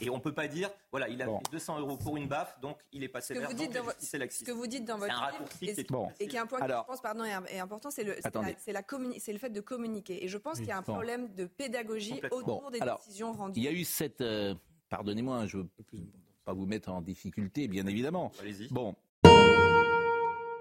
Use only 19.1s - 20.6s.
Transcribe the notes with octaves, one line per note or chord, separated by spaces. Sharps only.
A#4